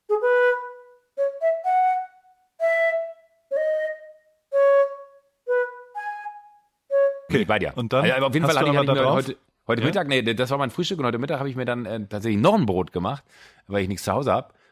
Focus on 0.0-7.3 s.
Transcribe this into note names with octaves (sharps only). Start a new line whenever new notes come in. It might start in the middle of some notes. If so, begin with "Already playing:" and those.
G#4
B4
C#5
E5
F#5
E5
C#5
D#5
C#5
B4
G#5
C#5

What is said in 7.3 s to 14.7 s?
Da bin ich bei dir. Und dann also, auf jeden Fall hatte ich, hatte ich heute, heute ja? Mittag, nee, das war mein Frühstück und heute Mittag habe ich mir dann äh, tatsächlich noch ein Brot gemacht, weil ich nichts zu Hause habe